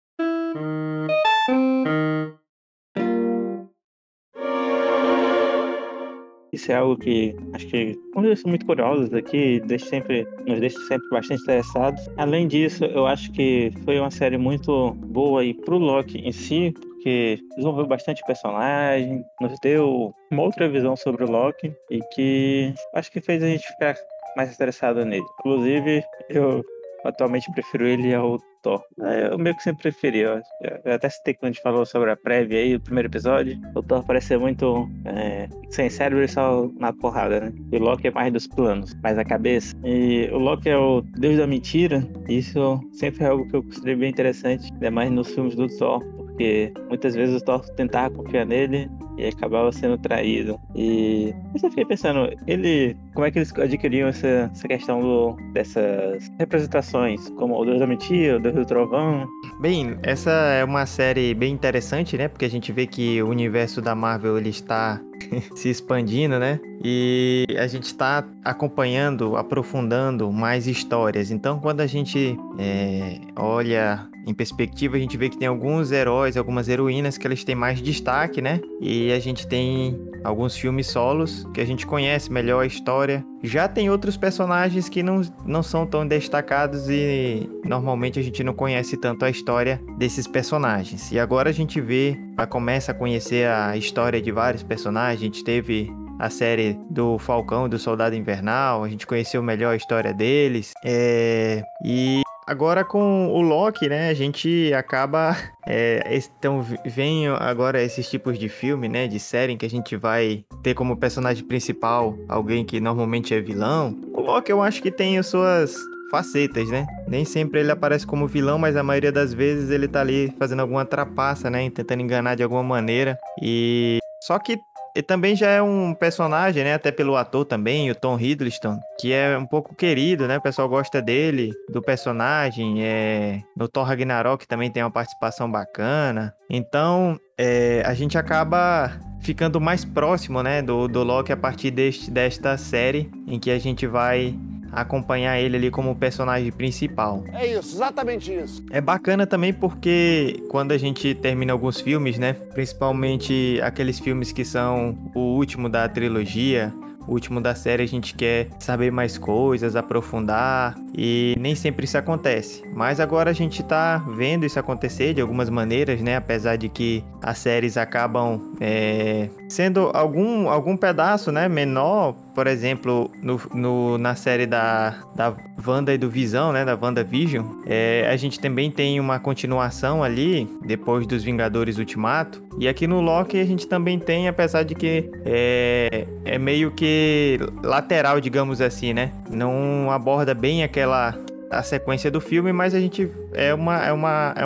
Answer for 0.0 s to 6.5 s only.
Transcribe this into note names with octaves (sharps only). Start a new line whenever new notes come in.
E4
D#3
D#5
A5
C4
D#3
G3 A#3 F4
C4 C#4 F4 A#4 C#5 D5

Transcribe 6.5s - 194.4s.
isso é algo que acho que como são muito curiosos aqui, deixa sempre, nos deixa sempre bastante interessados. Além disso, eu acho que foi uma série muito boa aí pro Loki em si, porque desenvolveu bastante personagem, nos deu uma outra visão sobre o Loki e que acho que fez a gente ficar mais interessado nele. Inclusive, eu atualmente prefiro ele ao Thor. É, eu meio que sempre preferi, ó. Eu até citei quando a gente falou sobre a prévia aí, o primeiro episódio. O Thor parece ser muito é, sem cérebro e só na porrada, né? E o Loki é mais dos planos, mais a cabeça. E o Loki é o deus da mentira. Isso sempre é algo que eu considerei bem interessante, ainda mais nos filmes do Thor. Porque muitas vezes o Thor tentava confiar nele e acabava sendo traído. E eu fiquei pensando, ele. Como é que eles adquiriam essa, essa questão do, dessas representações? Como o Deus da Mentira, o Deus do Trovão. Bem, essa é uma série bem interessante, né? Porque a gente vê que o universo da Marvel ele está se expandindo, né? E a gente está acompanhando, aprofundando mais histórias. Então, quando a gente é, olha em perspectiva, a gente vê que tem alguns heróis, algumas heroínas que eles têm mais destaque, né? E a gente tem alguns filmes solos que a gente conhece melhor a história. Já tem outros personagens que não, não são tão destacados e normalmente a gente não conhece tanto a história desses personagens. E agora a gente vê, começa a conhecer a história de vários personagens. A gente teve a série do Falcão, do Soldado Invernal, a gente conheceu melhor a história deles. É... E Agora com o Loki, né, a gente acaba. É, então vem agora esses tipos de filme, né, de série em que a gente vai ter como personagem principal alguém que normalmente é vilão. O Loki eu acho que tem as suas facetas, né? Nem sempre ele aparece como vilão, mas a maioria das vezes ele tá ali fazendo alguma trapaça, né, tentando enganar de alguma maneira. E só que ele também já é um personagem, né? Até pelo ator também, o Tom Hiddleston, que é um pouco querido, né? O pessoal gosta dele, do personagem. É... No Thor Ragnarok também tem uma participação bacana. Então, é... a gente acaba ficando mais próximo, né? Do, do Loki a partir deste, desta série, em que a gente vai acompanhar ele ali como personagem principal. É isso, exatamente isso. É bacana também porque quando a gente termina alguns filmes, né? Principalmente aqueles filmes que são o último da trilogia, o último da série a gente quer saber mais coisas, aprofundar e nem sempre isso acontece. Mas agora a gente tá vendo isso acontecer de algumas maneiras, né? Apesar de que as séries acabam é, sendo algum, algum pedaço, né? Menor, por exemplo, no, no, na série da, da Wanda e do Visão, né? Da WandaVision, é, a gente também tem uma continuação ali, depois dos Vingadores Ultimato. E aqui no Loki a gente também tem, apesar de que é, é meio que lateral, digamos assim, né? Não aborda bem aquela a sequência do filme, mas a gente é uma, é uma, é